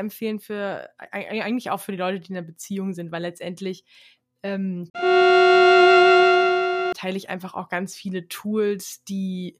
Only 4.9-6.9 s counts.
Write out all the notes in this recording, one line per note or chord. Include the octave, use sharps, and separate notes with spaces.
F#4 F5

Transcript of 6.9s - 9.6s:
teile ich einfach auch ganz viele Tools, die